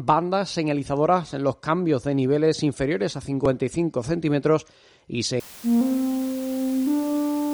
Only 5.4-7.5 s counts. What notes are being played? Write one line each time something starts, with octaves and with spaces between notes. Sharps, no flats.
A#3
C4
D4